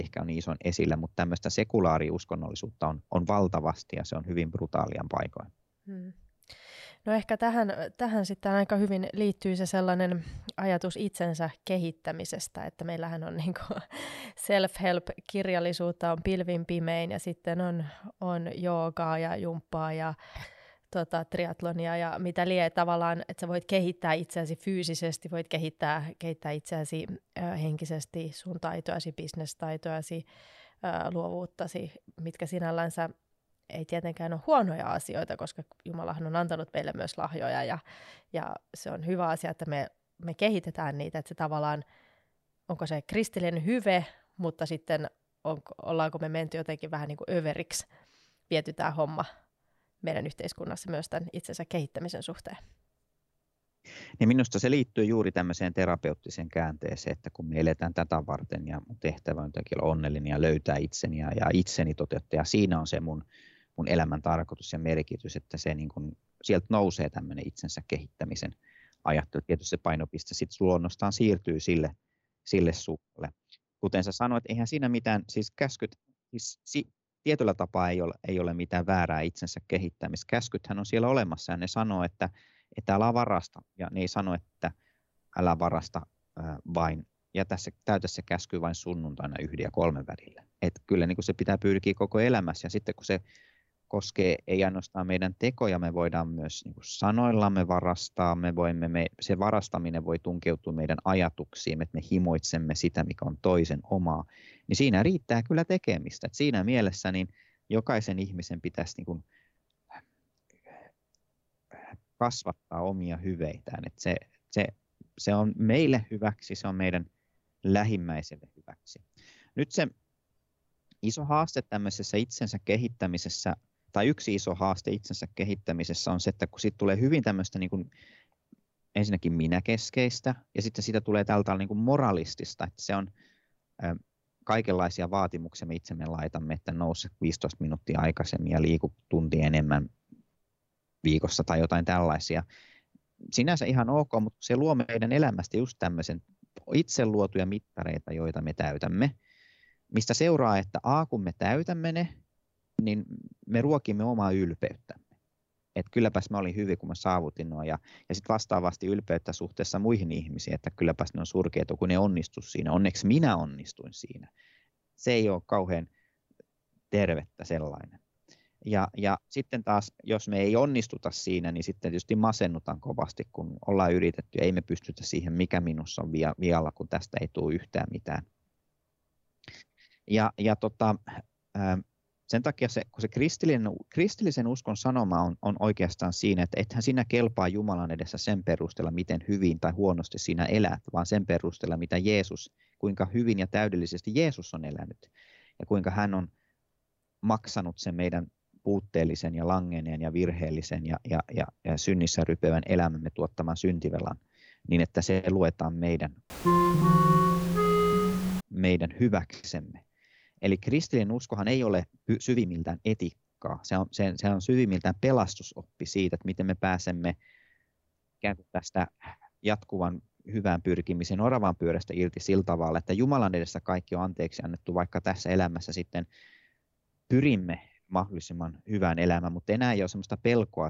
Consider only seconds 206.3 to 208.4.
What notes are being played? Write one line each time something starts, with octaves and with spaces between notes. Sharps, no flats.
F3 F4
D#3
F3 F#4
G#4
F#3